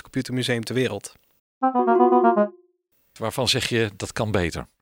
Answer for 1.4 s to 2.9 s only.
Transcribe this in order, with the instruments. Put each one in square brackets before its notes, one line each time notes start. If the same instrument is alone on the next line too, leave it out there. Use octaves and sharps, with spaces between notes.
[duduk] C4
B3
[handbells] F#4
[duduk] A#3
[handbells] F#4
[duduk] B3 [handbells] F4
[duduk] B3
A#3
G#3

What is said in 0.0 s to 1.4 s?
computermuseum ter wereld.